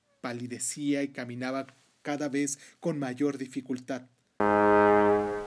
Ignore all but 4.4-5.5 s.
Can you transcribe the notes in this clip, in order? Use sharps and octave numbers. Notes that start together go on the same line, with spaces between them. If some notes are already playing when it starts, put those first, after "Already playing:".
Already playing: G#2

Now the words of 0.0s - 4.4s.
palidecía y caminaba cada vez con mayor dificultad.